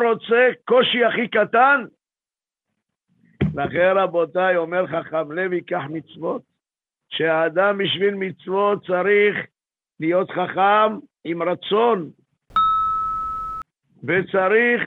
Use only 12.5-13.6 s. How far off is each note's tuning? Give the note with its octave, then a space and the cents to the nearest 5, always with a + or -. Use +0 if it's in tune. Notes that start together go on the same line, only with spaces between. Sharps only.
E6 -25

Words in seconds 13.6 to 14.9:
וצריך